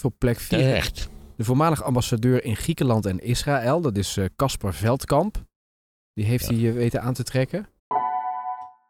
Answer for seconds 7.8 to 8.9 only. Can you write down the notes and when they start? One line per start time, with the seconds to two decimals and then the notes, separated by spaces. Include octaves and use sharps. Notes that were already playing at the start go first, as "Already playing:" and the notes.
7.91 F#5 A5 B5